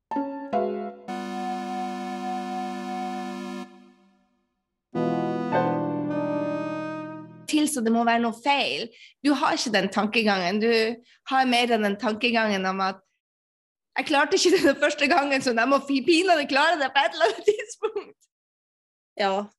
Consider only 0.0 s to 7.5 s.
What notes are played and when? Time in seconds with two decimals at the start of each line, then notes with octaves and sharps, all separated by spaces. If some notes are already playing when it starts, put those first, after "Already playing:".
0.11 C#4 A5
0.52 G#3 F#4 B4 E5 F5
1.08 G3 B3 F4 F#5
4.95 B2 E3 G#3 B3 F4
5.52 G2 B2 E3 D4 F#4 C5 F#5 A5
6.10 D#4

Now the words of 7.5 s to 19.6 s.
til, så det må være noe feil. Du har ikke den tankegangen. Du har mer enn den tankegangen om at jeg klarte ikke det den første gangen, så jeg må pinadø klare det på et eller annet tidspunkt. Ja,